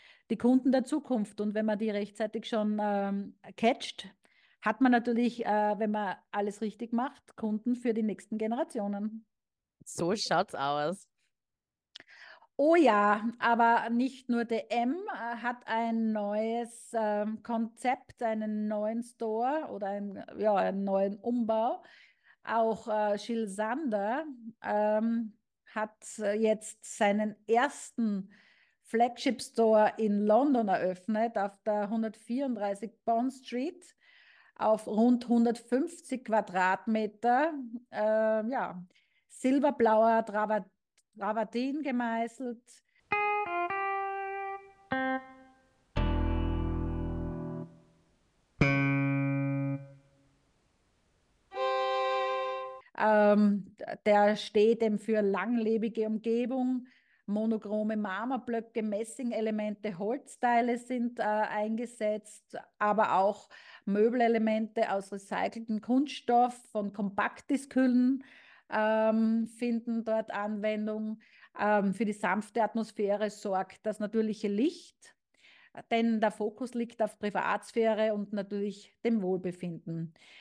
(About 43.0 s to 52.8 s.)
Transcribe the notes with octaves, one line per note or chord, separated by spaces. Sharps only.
G#4
F4
G4
C4
E1 B2 E3 D4
C#3
G4 C5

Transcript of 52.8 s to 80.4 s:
Ähm, der steht eben für langlebige Umgebung. Monochrome Marmorblöcke, Messingelemente, Holzteile sind äh, eingesetzt, aber auch Möbelelemente aus recyceltem Kunststoff von Kompaktdiskhüllen ähm, finden dort Anwendung. Ähm, für die sanfte Atmosphäre sorgt das natürliche Licht, denn der Fokus liegt auf Privatsphäre und natürlich dem Wohlbefinden.